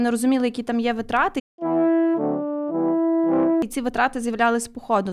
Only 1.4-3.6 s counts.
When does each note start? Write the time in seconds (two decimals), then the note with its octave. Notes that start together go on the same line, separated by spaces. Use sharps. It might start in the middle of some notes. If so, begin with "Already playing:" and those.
1.62 E3 B3 E4
2.16 D3 F#3 A3 C4 D4
2.70 E3 G3 B3 E4
3.25 E3 G3 C4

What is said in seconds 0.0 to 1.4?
не розуміли, які там є витрати,